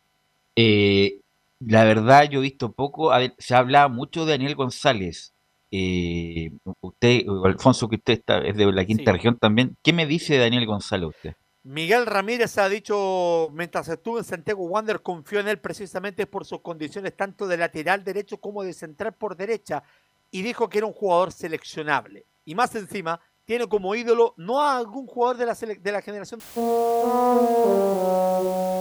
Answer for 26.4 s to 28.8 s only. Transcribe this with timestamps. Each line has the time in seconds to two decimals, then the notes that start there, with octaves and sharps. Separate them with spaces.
26.57 A#3
27.03 B3
27.35 A#3
27.66 G3
27.95 F#3
28.42 F#3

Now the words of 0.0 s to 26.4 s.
Eh, la verdad, yo he visto poco, se ha hablado mucho de Daniel González. eh, usted, Alfonso, que usted está, es de la quinta región también, ¿qué me dice de Daniel González usted? Miguel Ramírez ha dicho, mientras estuvo en Santiago Wander, confió en él precisamente por sus condiciones tanto de lateral derecho como de central por derecha y dijo que era un jugador seleccionable. Y más encima, tiene como ídolo no a algún jugador de la, de la generación